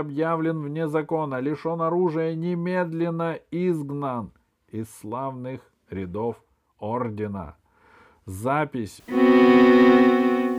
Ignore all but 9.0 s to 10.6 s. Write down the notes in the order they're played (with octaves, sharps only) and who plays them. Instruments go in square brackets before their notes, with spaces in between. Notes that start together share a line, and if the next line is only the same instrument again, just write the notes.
[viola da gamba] B3 C4 F#4